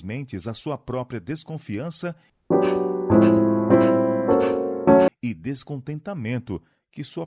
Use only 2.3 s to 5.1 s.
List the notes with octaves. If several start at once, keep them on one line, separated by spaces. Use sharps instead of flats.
F#3 B3 D4 G4
A2 F3 G#3 C4 E4
A#2 G3 C4 E4
A#3 C#4 F#4 A4 C5
F#3 A3 C#4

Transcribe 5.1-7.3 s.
e descontentamento que sua